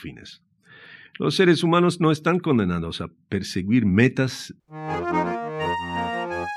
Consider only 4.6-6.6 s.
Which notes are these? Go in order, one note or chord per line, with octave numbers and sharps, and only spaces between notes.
D#3
F2 G#4
F4
F2
D#4
A#3 F4
D#3
F2 A#5
F2
A#3
F3
F2 G#5